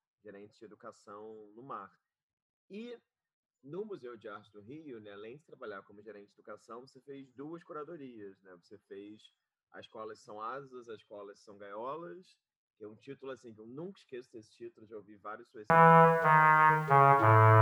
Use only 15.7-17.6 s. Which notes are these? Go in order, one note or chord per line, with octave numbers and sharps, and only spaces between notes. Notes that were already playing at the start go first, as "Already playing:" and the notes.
Already playing: E3
D#3
C#3
A2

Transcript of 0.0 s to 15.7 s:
gerente de educação no mar. E no Museu de Arte do Rio, né, além de trabalhar como gerente de educação, você fez duas curadorias, né? Você fez as escolas são asas, as escolas são gaiolas, que é um título assim que eu nunca esqueço desse título, já ouvi vários pessoas